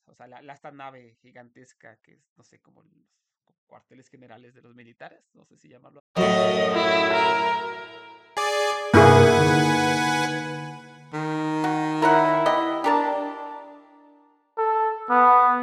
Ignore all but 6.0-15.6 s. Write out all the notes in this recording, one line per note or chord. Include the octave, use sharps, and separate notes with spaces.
F#2 A2 D#5
E4
A#4
G#4 D5
G2 C3 A#3 E4 G#4 B4 F#5 G#5
D3 D#4
D#3
F#4
E4 A#4 C#5 F#5
B3 G4 D#5
D4 G4 A#4 A5
A4
B3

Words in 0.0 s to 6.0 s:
o sea, la, la- esta nave gigantesca que es, no sé, como los cu- cuarteles generales de los militares, no sé si llamarlo